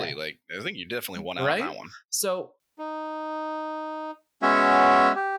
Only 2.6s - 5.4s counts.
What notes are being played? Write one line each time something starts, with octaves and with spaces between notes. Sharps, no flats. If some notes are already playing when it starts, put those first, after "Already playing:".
D#4
G#3 B3 C#4 F#4 C#5 E5
G4